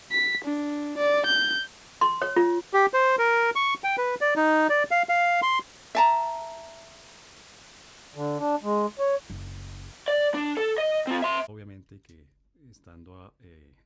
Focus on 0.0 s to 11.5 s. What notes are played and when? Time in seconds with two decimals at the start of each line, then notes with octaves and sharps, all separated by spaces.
0.11 B6
0.44 D4
0.98 D5
1.26 G6
2.01 C6
2.22 C#5
2.36 F4
2.74 G4
2.93 C5
3.19 A#4
3.56 C#6
3.84 G5
3.98 B4
4.21 D5
4.36 D#4
4.69 D5
4.91 F5
5.09 F5
5.42 C6
5.95 E5 A5 A#5
8.15 D3
8.39 D4
8.63 G#3
8.99 C#5
9.30 F#1
10.08 D5
10.34 D4
10.57 A4
10.78 D#5
11.07 C4 F4
11.22 E5 C6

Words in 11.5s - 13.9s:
obviamente, que estando eh,